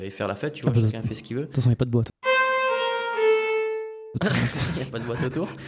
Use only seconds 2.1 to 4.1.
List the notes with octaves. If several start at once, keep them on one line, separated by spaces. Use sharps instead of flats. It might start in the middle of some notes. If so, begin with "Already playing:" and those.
C5
A#4
A4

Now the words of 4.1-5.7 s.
autour. Il n'y a pas de boîte autour.